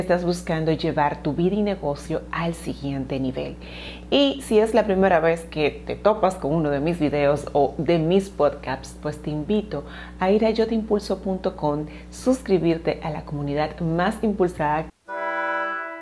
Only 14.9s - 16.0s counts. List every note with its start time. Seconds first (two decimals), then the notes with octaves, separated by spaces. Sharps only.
15.08 G3 E4 B4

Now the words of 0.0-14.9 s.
estás buscando llevar tu vida y negocio al siguiente nivel. Y si es la primera vez que te topas con uno de mis videos o de mis podcasts, pues te invito a ir a yotimpulso.com, suscribirte a la comunidad más impulsada